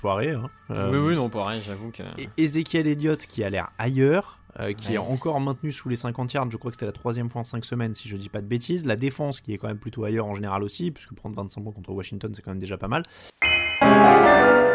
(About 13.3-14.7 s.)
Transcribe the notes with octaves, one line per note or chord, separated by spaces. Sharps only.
C7 D#7 F#7
C3 G#3 C#4
F4 G4 G#4 F5 F#5
C2 D4 A6
B3 F6